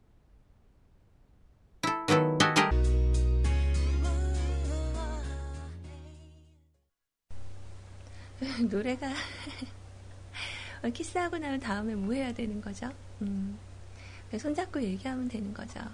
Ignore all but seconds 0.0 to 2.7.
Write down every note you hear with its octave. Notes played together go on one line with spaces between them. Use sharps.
E4 A4
D#3 F#3 B3 E4 A4
F#4 G4 A4 D#5 G#5
G3 A3 G4 G#4 A#4 D#5